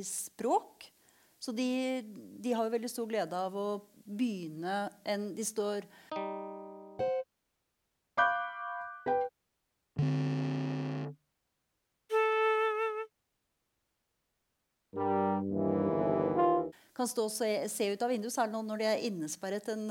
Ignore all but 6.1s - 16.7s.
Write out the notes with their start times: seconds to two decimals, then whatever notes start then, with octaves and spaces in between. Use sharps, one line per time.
6.12 G3 D#4
6.99 C5 F#5
8.17 F5 B5 C#6 D6 F#6 G6
9.06 B4 G5
9.98 D3 C4
12.11 A4
14.95 G2 G3 A#4
15.50 D#2 E3
15.91 G1
16.36 F4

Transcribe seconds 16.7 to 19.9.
kan stå og se, se ut av vinduet, særlig nå når de er innesperret en